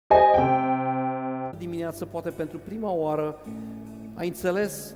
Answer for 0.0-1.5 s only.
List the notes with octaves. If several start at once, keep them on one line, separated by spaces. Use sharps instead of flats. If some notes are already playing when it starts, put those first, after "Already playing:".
G4 C5 D#5 G#5
C3 G5